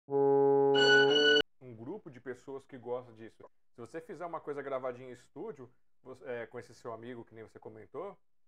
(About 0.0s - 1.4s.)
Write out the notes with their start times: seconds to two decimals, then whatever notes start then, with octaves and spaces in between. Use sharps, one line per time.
0.11 C#3
0.77 F#6
1.10 D3 F#6